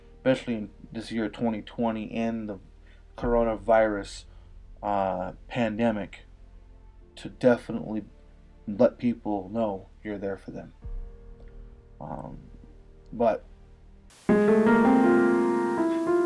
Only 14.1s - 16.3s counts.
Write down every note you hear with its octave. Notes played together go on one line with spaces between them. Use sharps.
G#3
A3
A#3
C4
F4
E4
F4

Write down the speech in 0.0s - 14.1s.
especially in this year 2020 and the coronavirus uh, pandemic, to definitely let people know you're there for them. Um, but